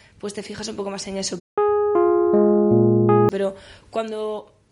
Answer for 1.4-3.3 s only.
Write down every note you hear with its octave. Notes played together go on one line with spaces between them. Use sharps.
G#4
F4
G#3
A#2
G#4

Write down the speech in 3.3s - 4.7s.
Pero cuando